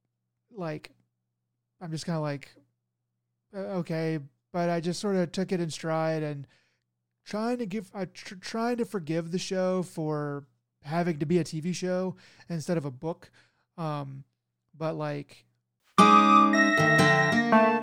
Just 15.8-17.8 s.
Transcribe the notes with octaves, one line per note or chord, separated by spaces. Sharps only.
G#3 C#4 D#4 D6 D#6
E5 A#6
D2 D#3
F2 D3 G5
A#3
A3 A5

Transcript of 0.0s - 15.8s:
like, I'm just kind of like, okay, but I just sort of took it in stride and trying to give, I tr- trying to forgive the show for having to be a TV show instead of a book. Um, but like,